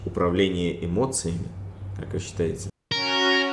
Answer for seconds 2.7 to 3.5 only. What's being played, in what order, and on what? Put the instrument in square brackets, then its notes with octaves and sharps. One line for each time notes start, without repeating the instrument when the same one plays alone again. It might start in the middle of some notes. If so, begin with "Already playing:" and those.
[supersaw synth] C#4 F#4 [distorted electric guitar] A#4